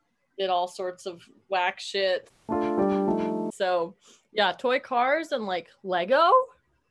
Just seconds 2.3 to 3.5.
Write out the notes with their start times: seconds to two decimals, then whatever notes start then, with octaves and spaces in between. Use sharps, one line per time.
2.49 A3 D4 F4 A4
2.78 G3 D4 G4 D5
3.06 F3 A3 D#4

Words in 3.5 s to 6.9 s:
So yeah, toy cars and like Lego.